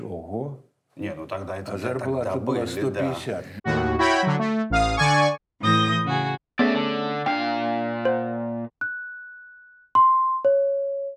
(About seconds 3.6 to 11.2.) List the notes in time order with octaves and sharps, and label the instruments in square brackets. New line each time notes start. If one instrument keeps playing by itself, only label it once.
[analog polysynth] D#2 A2 F#4
E4 F#4 C#5 G5 B5
D3 F#3
A3
A1 F5 D#6
D3 D5 G#5 C#6
[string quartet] A2 E3 D#6 G6 A#6
C#3 F#4 G#4
[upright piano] A3 C#4 G#4 [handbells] B3 [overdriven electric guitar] D5 E5
[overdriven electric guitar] D3
[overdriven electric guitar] A#2 F5 [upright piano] D4 [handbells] G5
[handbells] C5 [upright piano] F#5
[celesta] F#6
C6
C#5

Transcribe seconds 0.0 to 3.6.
Ого. Не, ну тогда это А зарплата тогда была были, 150.